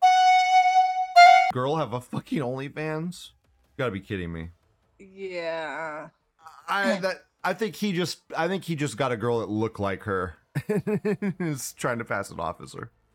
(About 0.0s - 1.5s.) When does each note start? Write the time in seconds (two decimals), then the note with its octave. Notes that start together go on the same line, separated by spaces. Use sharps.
0.02 F#5
1.16 F5
1.27 F#5